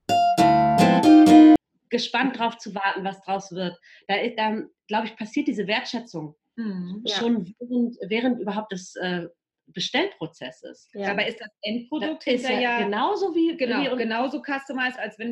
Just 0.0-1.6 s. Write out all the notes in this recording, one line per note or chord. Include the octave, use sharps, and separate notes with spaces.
F5
D2 A3 E4 F5
F3 G#3 A3 B3 C4 A4
D#4 F4 G4 C5 D#5
A#3 B3 D#4 F4